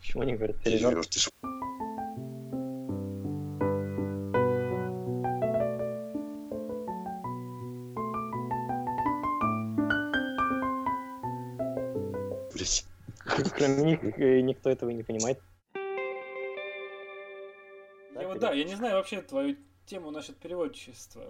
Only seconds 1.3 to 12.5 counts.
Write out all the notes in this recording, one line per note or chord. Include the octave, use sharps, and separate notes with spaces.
C4 D6
B5
A3 A5
G5
C3
C4
G2
D3
G2 B4
G2
B2 B4
F#3
B2
G5
A3 E5
E5
D5
A3 D5
D4
A3 C5
B4
F#3 A5
G5
B2 B5
B2
A3 C6
D6
B2 B5
A5
B3 G5
A5
A5
D4 B5
C6
A2 D6
D4
F#6
C4 G6
D6
C4
C6
C4 B5
B2 A5
C4 E5
C5
G2 A4
B4
C5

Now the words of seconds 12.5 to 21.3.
Перевертыш, блядь. Кроме них э, никто этого не понимает. Я вот, да, я не знаю вообще твою тему насчет переводчества.